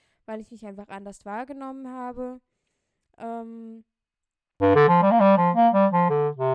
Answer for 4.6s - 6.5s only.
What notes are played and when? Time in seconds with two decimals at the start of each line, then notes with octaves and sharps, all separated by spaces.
4.61 G2
4.75 D3
4.89 F3
5.02 G3
5.11 A#3
5.20 G3
5.38 F3
5.56 A#3
5.74 G3
5.92 F3
6.10 D3
6.37 C3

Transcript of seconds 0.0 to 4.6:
weil ich mich einfach anders wahrgenommen habe. Ähm,